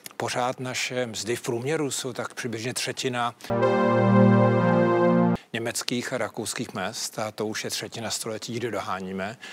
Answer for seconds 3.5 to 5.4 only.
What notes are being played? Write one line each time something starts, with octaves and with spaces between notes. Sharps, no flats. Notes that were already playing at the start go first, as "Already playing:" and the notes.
Already playing: A#2 G3
C5
A#2 F3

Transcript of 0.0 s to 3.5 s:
pořád naše mzdy v průměru jsou tak přibližně třetina